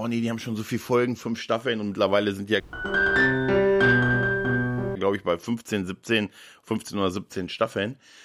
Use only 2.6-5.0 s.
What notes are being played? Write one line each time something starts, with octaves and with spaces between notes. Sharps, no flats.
F#6
G3 F#6
G6
G6
C3 A6
G3
B2 G6
G6
G3
G6
B2 G6
G3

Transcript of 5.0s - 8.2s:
glaube ich, bei 15, 17, 15 oder 17 Staffeln.